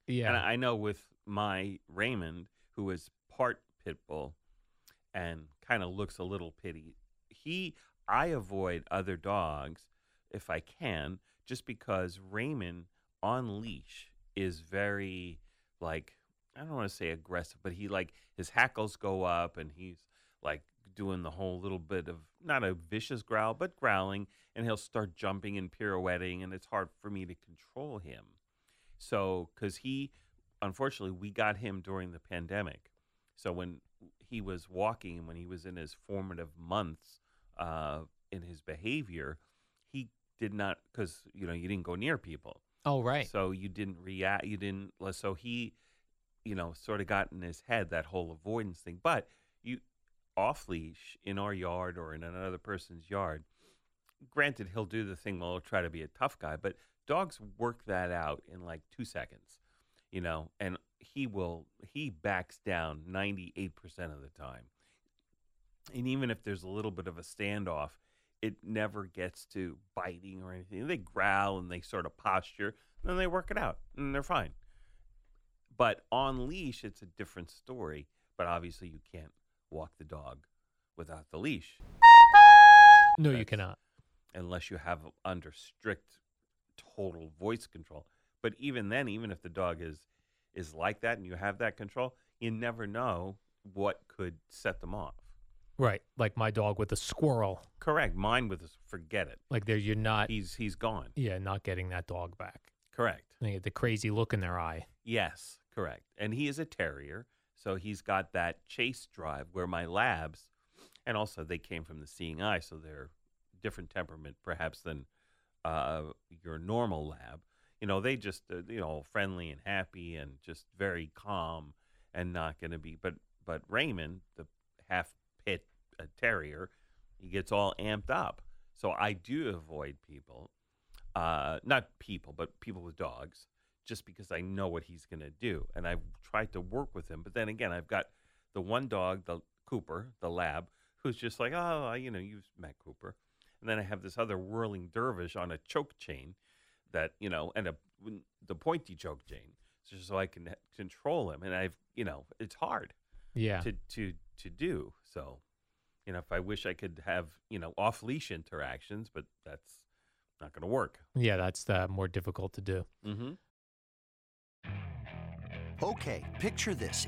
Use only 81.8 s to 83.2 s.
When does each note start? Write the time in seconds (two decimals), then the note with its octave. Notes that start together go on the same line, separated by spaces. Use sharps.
82.03 A#5
82.34 G#5